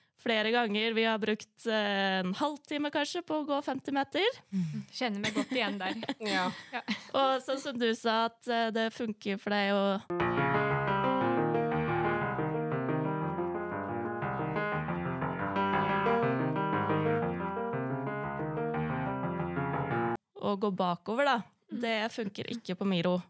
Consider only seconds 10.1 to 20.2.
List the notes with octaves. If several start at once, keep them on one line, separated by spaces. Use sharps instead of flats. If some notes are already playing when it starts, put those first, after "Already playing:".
Already playing: F3
A#1
C#3
G#3
C#2
G3
C4
A#2
D#3
A#3
D#2
A#2
G#3
C2
D#3
A#3
C3
D#3
G3
F2
F3
G#3
G2
A#2
G#3
C2
D#3
G#3
D#2
F2
C3
F1
G2
G3
G#1
G3
A#3
C3
D#3
G3
G#2
D#3
A#3
F2
G3
A#3
C3
C#3
G#3
C#2
D#3
A#3
D#2
C3
G3
F2
F2
C#3
F1
A#2